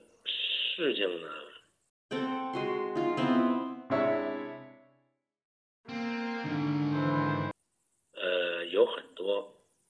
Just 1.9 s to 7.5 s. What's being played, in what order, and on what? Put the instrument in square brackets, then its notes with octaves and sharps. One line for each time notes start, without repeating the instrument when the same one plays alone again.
[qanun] C4 A4 F#5 G5
G#3 F#4 C6
D#4 F4
B3 C4 E4
[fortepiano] C3 G#3 D4 E4 C#5 E5
[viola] A#3 [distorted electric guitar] C4
[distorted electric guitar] G#2 D#3 [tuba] D3
[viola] E3 C5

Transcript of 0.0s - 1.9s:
事情呢，